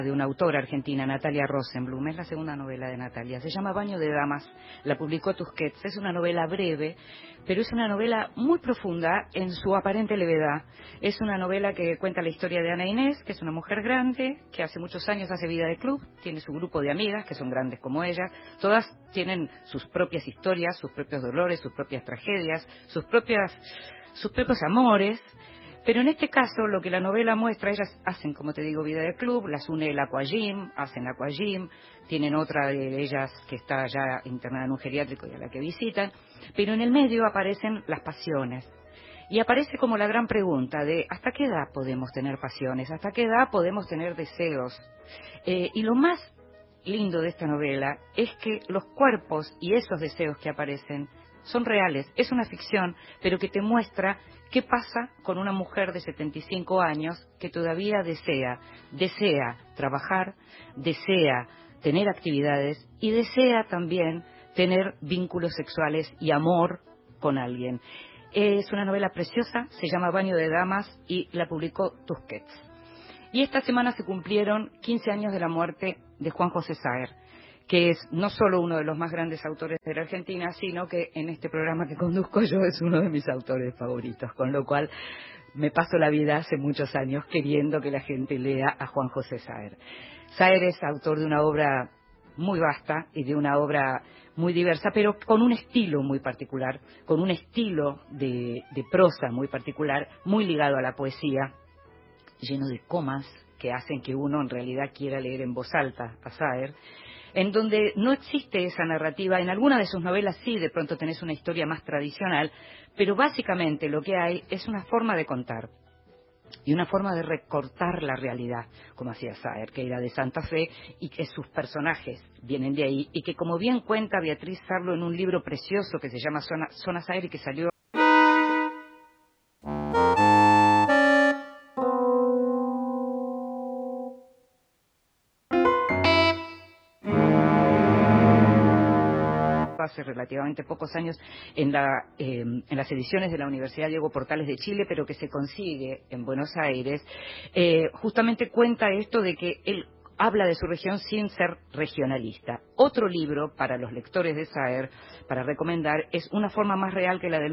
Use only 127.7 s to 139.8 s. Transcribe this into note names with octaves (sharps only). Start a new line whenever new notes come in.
D#4 B4
D2
F2 A#4
G#2 A5
C#4 D5
B3 C4
C4 F4
B4 C6
F#2 C7
E4
D#2 A2 G#3